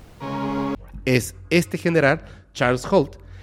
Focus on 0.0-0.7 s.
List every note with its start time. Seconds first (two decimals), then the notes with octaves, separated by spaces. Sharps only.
0.20 C#3 G#3 C#4 A#4
0.44 G#4
0.57 A#4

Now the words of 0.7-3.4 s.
es este general, Charles Holt,